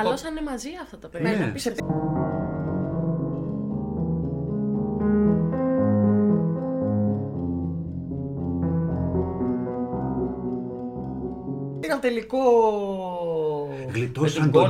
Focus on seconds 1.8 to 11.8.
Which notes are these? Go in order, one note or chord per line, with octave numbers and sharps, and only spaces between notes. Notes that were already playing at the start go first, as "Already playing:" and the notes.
Already playing: F#1
D#3
F#2
F#1
F#1
E3
C#3
G#3
D#2
E3
C#3
G#3
D#2
G#3
E3
C4
G#2
G#3
E3
C4
G#2
C#3
F2
E3
F1
C#3
F2
E3
F1
F#3
B2
B3
C2
F#3
B2
B3
C2
F#3
C#3